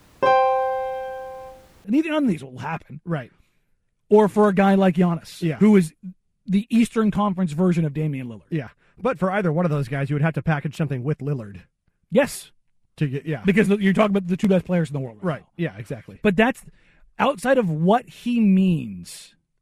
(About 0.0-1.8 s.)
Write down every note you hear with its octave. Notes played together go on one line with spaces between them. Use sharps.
C5 G5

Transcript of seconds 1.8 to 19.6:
Neither none of these will happen. Right. Or for a guy like Giannis, Yeah. who is the Eastern Conference version of Damian Lillard. Yeah. But for either one of those guys, you would have to package something with Lillard. Yes. To get, yeah. Because you're talking about the two best players in the world. Right. Right. Yeah, exactly. But that's outside of what he means